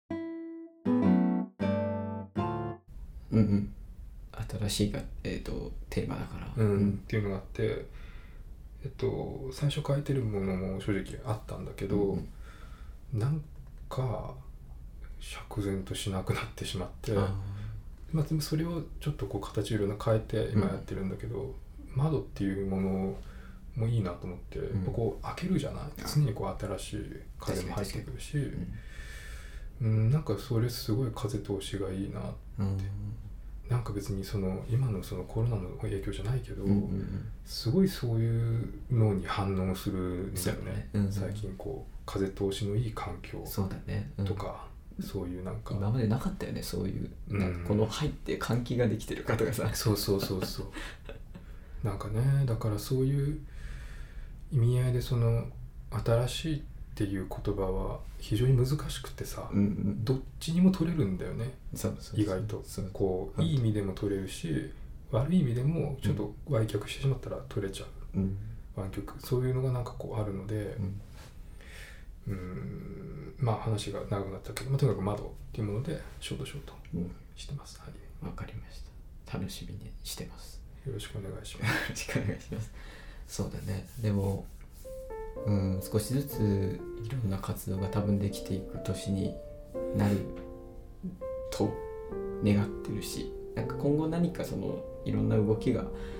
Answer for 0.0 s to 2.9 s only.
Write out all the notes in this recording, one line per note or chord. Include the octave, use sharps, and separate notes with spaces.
E4
A2 B3 G#4
F#3 A3 B3 C#4 E4
G2 A3 D5
D2 A2 F4 F5 A5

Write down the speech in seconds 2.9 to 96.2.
うん新しいが、えー、とテーマだから。うんっていうのがあってえっと最初書いてるものも正直あったんだけど、うんなんか釈然としなくなってしまって。あまあ、でもそれをちょっとこう形をいろいろ変えて今やってるんだけど、窓っていうものもいいなと思って、うん。こう開けるじゃない？常にこう新しい風も入ってくるし、うん、なんかそれすごい風通しがいいなうんなんか別にその今のそのコロナの影響じゃないけど、うんうんすごいそういうのに反応するんだよね。だね。うん。最近こう風通しのいい環境そうだね、うん。とか、そういうなんか今までなかったよねそういう。うん。なんかこの入って換気ができてるかとかさ。そうそうそうそう。なんかねだからそういう意味合いでその新しいっていう言葉は非常に難しくてさ、うんうん。どっちにも取れるんだよね意外と。そう。こういい意味でも取れるし悪い意味でもちょっと歪曲してしまったら取れちゃう。うん。湾曲。そういうのがなんかこうあるのでうん。うーんまあ話が長くなったけど、まあ、とにかく窓っていうものでショートショートうん。してます、はい、わかりました。楽しみにしてます。よろしくお願いしまよろしくお願いします。そうだね。でもうん少しずついろんな活動が多分できていく年になると願ってるしなんか今後何かそのいろんな動きが